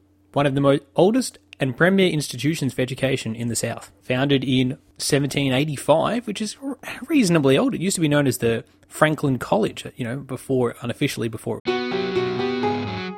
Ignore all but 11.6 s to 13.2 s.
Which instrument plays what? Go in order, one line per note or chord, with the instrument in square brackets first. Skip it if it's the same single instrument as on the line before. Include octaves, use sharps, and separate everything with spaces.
[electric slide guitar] B3 [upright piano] F#4
[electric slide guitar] F#3 [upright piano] G4
[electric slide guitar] B2 [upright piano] F#4
[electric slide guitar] B3 [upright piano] G4
[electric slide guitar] G#2 [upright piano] G#4
[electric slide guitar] F#3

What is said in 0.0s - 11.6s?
one of the most oldest and premier institutions for education in the South. Founded in 1785, which is reasonably old. It used to be known as the Franklin College, you know, before unofficially before it